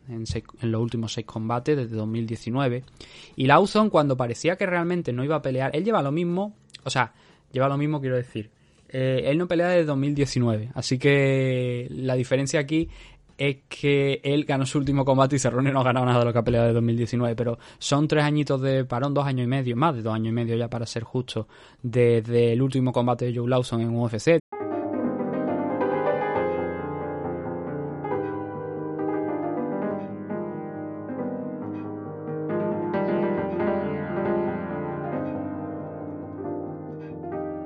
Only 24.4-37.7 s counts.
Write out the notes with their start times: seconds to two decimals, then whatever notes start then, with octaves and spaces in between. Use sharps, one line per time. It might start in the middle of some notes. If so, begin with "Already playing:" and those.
24.52 G#4
24.60 G#2 D#4 G4
24.71 D4 F4
24.82 G#2 D4 F4
24.93 C4 D#4
24.99 B3
25.04 D#3 G#3 C4
25.19 G3 B3
25.26 D#3
25.33 C4 D#4
25.47 G#2 D4 F4
25.59 D4 F4
25.70 G#2 G#4 C5
25.81 G4 B4
25.91 D#3 G#4 C5
26.06 B4 D5
26.14 D#3
26.21 G#4 C5
26.35 F2 G#4 C5
26.57 F2
26.79 D3
27.01 D3
27.24 F2
27.45 F2
27.67 D3
27.89 D3
28.04 G#4
28.11 G#2 G4 B4
28.33 G#2
28.55 D#3
28.77 D#3
28.98 G#2 D#4 G4
29.08 G#4
29.13 D#4 G4
29.21 G#2
29.28 D4 F4
29.42 D#3 D4 F4
29.57 B3 D4
29.64 D#3
29.72 G3
29.82 G#3
29.87 G#2 G3
30.08 G#2
30.30 D#3 F3 G#3
30.52 D#3
30.74 G#2
30.96 G#2
31.09 C4
31.17 D#3 G3 B3
31.40 D#3
31.62 G#2
31.84 G#2
32.05 D#3
32.27 D#3
32.49 G#2 F3 G#3
32.60 F3 G#3
32.71 G#2 F3
32.82 F3
32.93 D#3 G3
33.08 F3 G#3
33.15 D#3
33.23 G3
33.37 F2 G3
33.52 F3
33.59 F2 G#3
33.67 G3
33.81 D3
34.03 D3
34.09 F3
34.16 G3
34.25 F2 F3 G#3
34.47 F2
34.69 D3
34.91 D3
35.04 F4
35.12 G2 C4 D#4
35.35 G2
35.56 D#3
35.78 D#3
36.01 G2
36.22 G2
36.38 G4
36.44 D#3 D4 F4
36.66 D#3
36.88 D#3
37.10 F2
37.23 F4
37.31 F2 D#4 G4